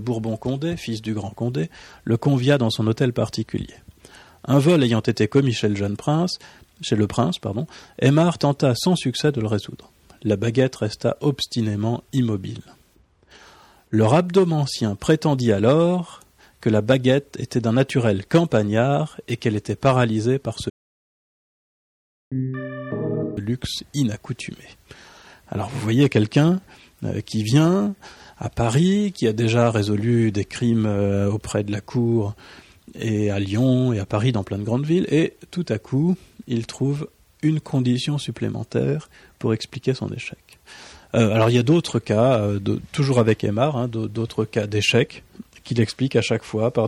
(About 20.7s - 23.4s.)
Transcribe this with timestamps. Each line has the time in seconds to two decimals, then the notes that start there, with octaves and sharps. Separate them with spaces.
22.32 C3
22.54 D5
22.92 A#2 D#3 G#3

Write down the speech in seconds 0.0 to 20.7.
Bourbon-Condé, fils du grand Condé, le convia dans son hôtel particulier. Un vol ayant été commis chez le jeune prince, chez le prince, pardon, Aymar tenta sans succès de le résoudre. La baguette resta obstinément immobile. Le rabdomancien prétendit alors que la baguette était d'un naturel campagnard et qu'elle était paralysée par ce